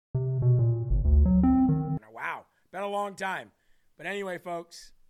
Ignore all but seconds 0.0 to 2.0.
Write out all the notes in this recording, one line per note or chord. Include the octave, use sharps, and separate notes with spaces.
C3
B2
A#2
G1
D2
F#3
C4
D#3